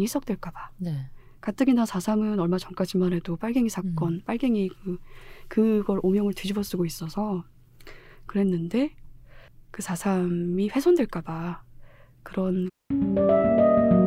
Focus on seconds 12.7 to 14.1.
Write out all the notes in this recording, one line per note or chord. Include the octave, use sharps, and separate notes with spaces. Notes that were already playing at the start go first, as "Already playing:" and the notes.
C#4
G3
D5
E5
A#3
D#5
A#3
F#3